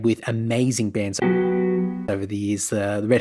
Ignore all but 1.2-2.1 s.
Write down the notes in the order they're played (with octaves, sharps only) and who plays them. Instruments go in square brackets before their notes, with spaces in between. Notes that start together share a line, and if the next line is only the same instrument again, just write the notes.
[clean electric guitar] F#3 B3 F#4 G4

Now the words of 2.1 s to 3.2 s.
over the years uh, the Red